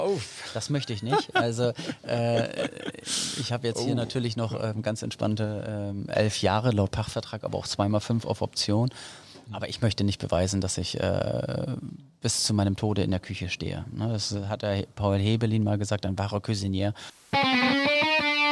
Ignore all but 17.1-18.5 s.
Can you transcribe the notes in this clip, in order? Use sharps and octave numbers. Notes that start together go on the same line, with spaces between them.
C#4
C4
B3
C4
C#4
D4
D#4
D4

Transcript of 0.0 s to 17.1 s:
Oh. Das möchte ich nicht. Also äh, ich habe jetzt oh. hier natürlich noch ähm, ganz entspannte ähm, elf Jahre laut Pachtvertrag, aber auch zweimal fünf auf Option. Aber ich möchte nicht beweisen, dass ich äh, bis zu meinem Tode in der Küche stehe. Ne, das hat der Paul Hebelin mal gesagt, ein wahrer Cuisinier